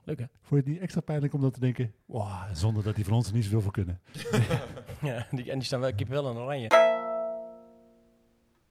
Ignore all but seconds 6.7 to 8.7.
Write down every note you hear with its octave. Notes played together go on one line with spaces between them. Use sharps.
F3 A#3 E5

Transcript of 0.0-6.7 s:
Leuk hè? Vond je het niet extra pijnlijk om dat te denken? Wow, zonder dat die van ons er niet zoveel voor kunnen. Ja, die, en die staan wel, keeper wel in oranje.